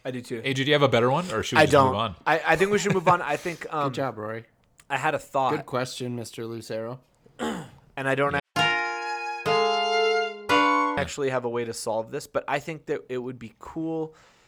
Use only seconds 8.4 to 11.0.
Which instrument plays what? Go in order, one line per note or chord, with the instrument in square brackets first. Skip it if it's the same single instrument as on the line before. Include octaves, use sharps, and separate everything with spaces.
[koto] F4 A#4 [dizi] G#5
[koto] G#3 [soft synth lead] A4 [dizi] F5
[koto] D4 B4 F5 [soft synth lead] C6 [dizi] C#6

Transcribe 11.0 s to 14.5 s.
actually have a way to solve this, but I think that it would be cool